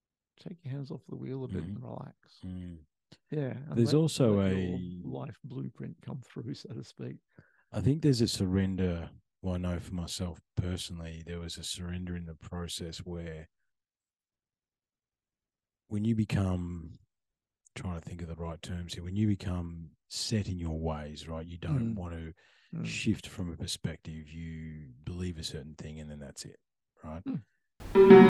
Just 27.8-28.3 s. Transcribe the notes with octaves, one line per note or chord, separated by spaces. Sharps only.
G3
F#3